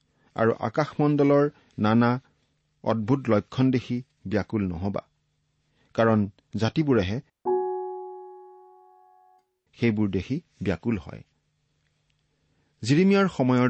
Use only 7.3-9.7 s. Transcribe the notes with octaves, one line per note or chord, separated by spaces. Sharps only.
F#4 G#5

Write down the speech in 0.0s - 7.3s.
আৰু আকাশমণ্ডলৰ নানা অদ্ভুত লক্ষণ দেখি ব্যাকুল নহবা। কাৰণ জাতিবোৰেহে